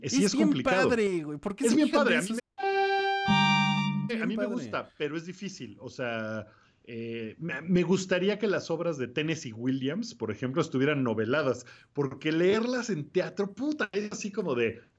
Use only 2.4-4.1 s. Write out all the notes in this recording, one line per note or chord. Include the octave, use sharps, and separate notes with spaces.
G4 G5
D3 G3 G#3 A#5 D6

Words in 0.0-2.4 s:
Es, sí es bien complicado. Padre, güey. es bien padre. A